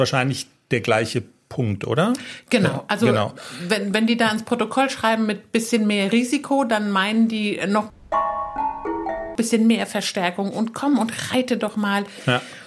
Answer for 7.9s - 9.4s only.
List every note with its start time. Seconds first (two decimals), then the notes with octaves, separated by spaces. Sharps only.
8.12 D#5 E5 G#5 A#5 C6 C#6
8.56 C#4 A5 A#5
8.85 E4 G#4
9.06 E5 G5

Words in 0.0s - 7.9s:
wahrscheinlich der gleiche Punkt, oder? Genau, also genau. Wenn, wenn die da ins Protokoll schreiben mit bisschen mehr Risiko, dann meinen die noch